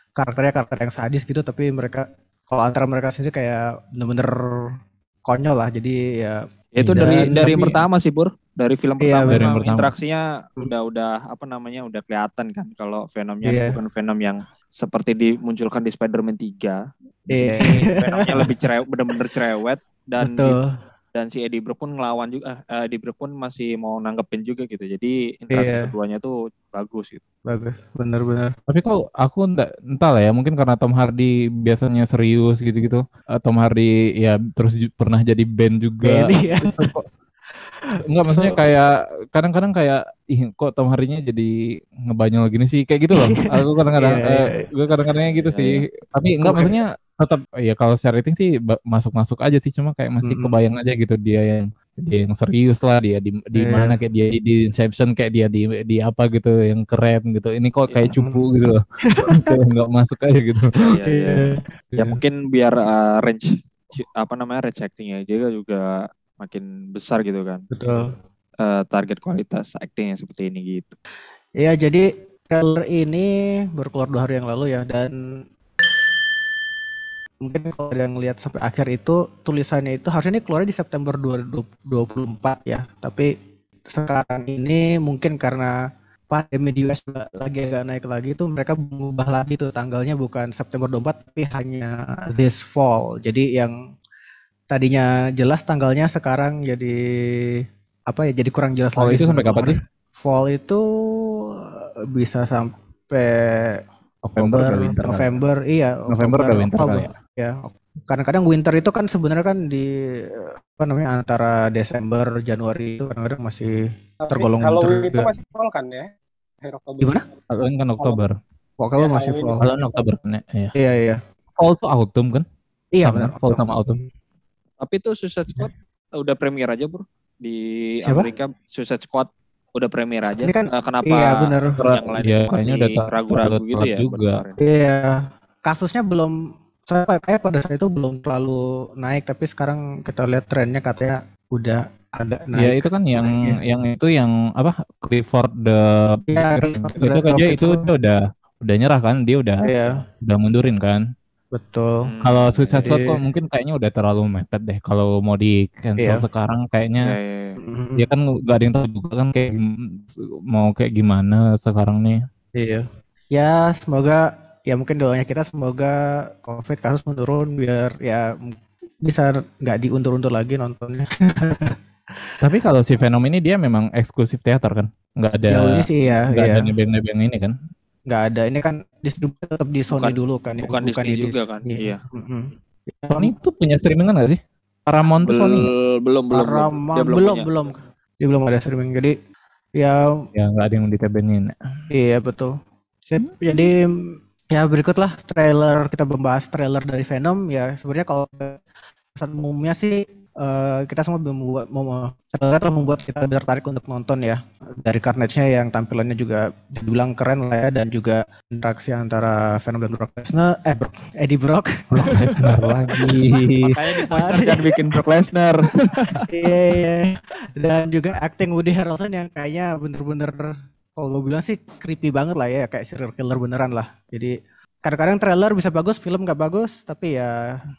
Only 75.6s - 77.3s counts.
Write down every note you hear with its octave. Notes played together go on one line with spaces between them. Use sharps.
A6 G7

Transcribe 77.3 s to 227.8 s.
mungkin kalau yang lihat sampai akhir itu tulisannya itu harusnya ini keluar di September 2024 ya. Tapi sekarang ini mungkin karena pandemi di US lagi agak naik lagi itu mereka mengubah lagi tuh tanggalnya bukan September 24 tapi hanya this fall. Jadi yang tadinya jelas tanggalnya sekarang jadi apa ya jadi kurang jelas fall lagi. itu sampai kapan sih? Fall itu eh, bisa sampai Oktober, November, November, iya. November ke winter Oktober, kali ya. ya. Kadang-kadang winter itu kan sebenarnya kan di apa namanya antara Desember Januari itu kadang-kadang masih Tapi tergolong kalau winter. itu masih fall kan ya? Akhir Oktober. Gimana? Kalau kan Oktober. Oh, kalau ya, masih fall. Kalau Oktober kan ya. Iya. iya, iya. Fall tuh autumn kan? Iya benar. Fall sama autumn. Tapi itu Suicide Squad udah premier aja, Bro di Siapa? Amerika Suicide Squad udah premier aja. Ini kan, uh, kenapa iya, bener. yang lain ya, masih udah ragu-ragu gitu ya? Juga. Iya, kasusnya belum saya kayak pada saat itu belum terlalu naik tapi sekarang kita lihat trennya katanya udah ada naik. Ya itu kan yang naik, ya. yang itu yang apa Clifford the ya, itu aja itu udah udah nyerah kan dia udah ya. udah mundurin kan. Betul. Hmm. Kalau Suicide Squad kok mungkin kayaknya udah terlalu mepet deh. Kalau mau di cancel iya. sekarang kayaknya yeah, yeah, yeah. ya kan gak ada yang tahu juga kan kayak mau kayak gimana sekarang nih. Iya. Ya semoga ya mungkin doanya kita semoga COVID kasus menurun biar ya bisa nggak diundur-undur lagi nontonnya. Tapi kalau si Venom ini dia memang eksklusif teater kan? Nggak ada. Sih ya. Nggak iya. ada nebeng-nebeng ini kan? Nggak ada. Ini kan distribusi tetap di Sony Bukan- dulu kan, ya, bukan Disney di juga kan, iya. Mm-mm. Sony itu punya streamingan nggak sih? Paramount tuh Sony? Bel- belum belum Paramount- Dia belum punya. belum, Dia belum ada streaming. Jadi ya Ya nggak ada yang ditebenin. iya betul. Jadi ya berikutlah trailer kita membahas trailer dari Venom ya sebenarnya kalau pesan umumnya sih eh, kita semua membuat telah membuat kita tertarik untuk nonton ya dari Carnage-nya yang tampilannya juga dibilang keren lah ya dan juga interaksi antara Venom dan Brock Lesnar eh Brock, Eddie Brock Brock Lesnar lagi. Makanya di pointer jangan bikin Brock Lesnar. iya iya dan juga acting Woody Harrelson yang kayaknya bener-bener kalau gue bilang sih creepy banget lah ya kayak serial killer beneran lah jadi kadang-kadang trailer bisa bagus film nggak bagus tapi ya